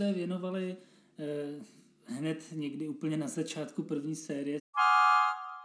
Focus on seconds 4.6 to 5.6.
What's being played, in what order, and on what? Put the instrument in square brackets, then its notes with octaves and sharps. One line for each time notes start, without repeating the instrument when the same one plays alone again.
[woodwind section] F#5 G#5 C6 D6 D#6 F6